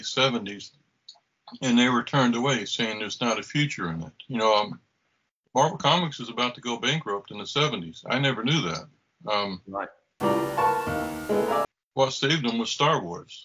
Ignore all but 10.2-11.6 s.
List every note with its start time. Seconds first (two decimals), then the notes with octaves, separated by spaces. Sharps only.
10.21 C#2 A2 G3 D5 A#5
10.57 A#4 B4 A5 C#6
10.87 D#2
11.29 G#3 A3 B3
11.48 D5 E5 G#5 A#5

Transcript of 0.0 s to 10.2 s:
'70s, and they were turned away, saying there's not a future in it. You know, um, Marvel Comics was about to go bankrupt in the '70s. I never knew that. Um, Right.